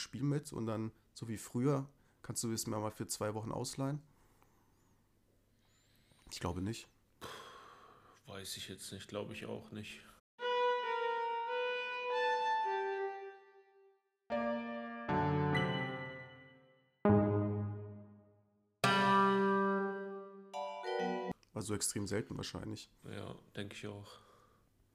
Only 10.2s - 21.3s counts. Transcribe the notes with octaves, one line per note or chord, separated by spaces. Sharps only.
B4
A#4
B4
A5
G4
A#3 D5
F#2 D3
C3 B6 F#7
G#2 G#3
G3
D5 F5 F#5 A5 B5
F#4 A#4 B4 D5 G5
F#3 B3 F#5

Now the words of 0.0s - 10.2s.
Spiel mit und dann, so wie früher, kannst du es mir mal für zwei Wochen ausleihen? Ich glaube nicht. Weiß ich jetzt nicht, glaube ich auch nicht.